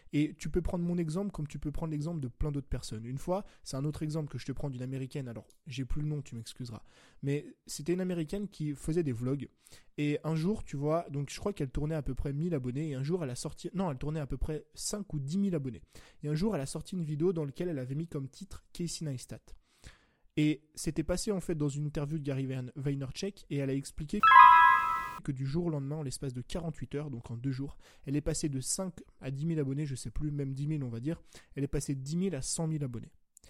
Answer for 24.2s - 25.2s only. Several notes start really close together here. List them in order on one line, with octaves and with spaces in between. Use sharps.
E6 G#6 C6 B5 D#6